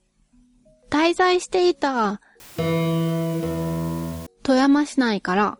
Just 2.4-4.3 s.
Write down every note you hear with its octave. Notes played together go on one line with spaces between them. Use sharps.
E3 E4
E2